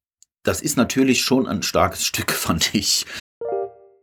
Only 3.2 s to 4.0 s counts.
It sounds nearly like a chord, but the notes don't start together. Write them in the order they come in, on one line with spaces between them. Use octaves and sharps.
A#4 D5 F5 G4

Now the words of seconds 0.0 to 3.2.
das ist natürlich schon ein starkes Stück, fand ich,